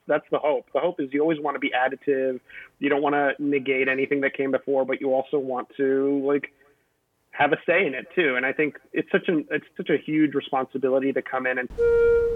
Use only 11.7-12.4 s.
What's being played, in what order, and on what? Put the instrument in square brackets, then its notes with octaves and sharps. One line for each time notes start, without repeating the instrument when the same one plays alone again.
[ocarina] A#4